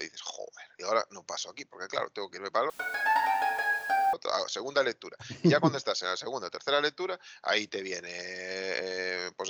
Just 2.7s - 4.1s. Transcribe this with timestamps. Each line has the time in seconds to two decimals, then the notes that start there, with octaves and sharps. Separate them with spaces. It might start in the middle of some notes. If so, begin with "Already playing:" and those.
2.79 F#5
2.94 G#5
3.06 A5
3.16 A#5
3.26 G5
3.42 G#5
3.58 G#5
3.90 G5